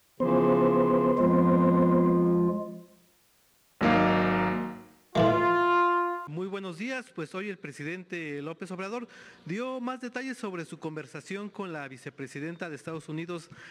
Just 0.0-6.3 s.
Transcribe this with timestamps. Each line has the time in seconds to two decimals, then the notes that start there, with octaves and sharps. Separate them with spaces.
0.20 C#3 E3 F3 B3 C5
1.18 F2 F3 G#3 F4
3.81 G#1 F#3 A#3 D#4 F5
5.15 A2 E3 G#3 F4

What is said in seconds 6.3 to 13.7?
Muy buenos días. Pues hoy el presidente López Obrador dio más detalles sobre su conversación con la vicepresidenta de Estados Unidos,